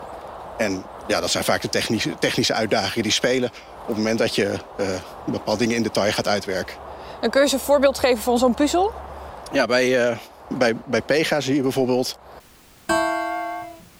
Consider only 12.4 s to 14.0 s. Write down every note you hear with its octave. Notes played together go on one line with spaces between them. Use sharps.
E4 F5 A5 C#6 G6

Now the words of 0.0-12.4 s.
En ja, dat zijn vaak de technische, technische uitdagingen die spelen op het moment dat je eh, bepaalde dingen in detail gaat uitwerken. En kun je eens een voorbeeld geven van zo'n puzzel? Ja, bij, eh, bij, bij Pega zie je bijvoorbeeld,